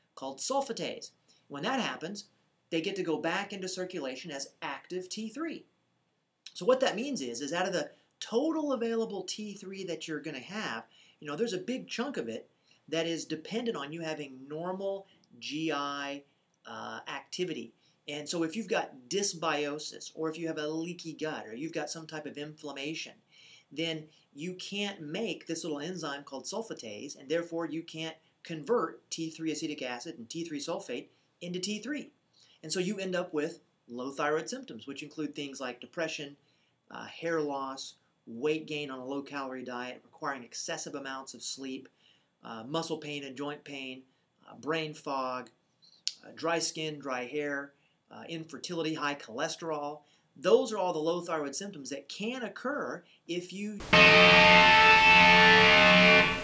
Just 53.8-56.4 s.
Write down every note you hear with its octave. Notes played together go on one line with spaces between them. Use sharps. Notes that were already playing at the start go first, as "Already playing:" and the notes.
A4 D#5